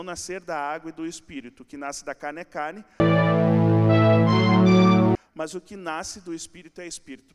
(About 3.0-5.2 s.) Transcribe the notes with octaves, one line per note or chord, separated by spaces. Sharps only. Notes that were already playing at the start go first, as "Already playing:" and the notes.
Already playing: A2 E3 D5
E5
A2 F#3 C6
D6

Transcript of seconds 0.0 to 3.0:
nascer da água e do espírito. O que nasce da carne é carne,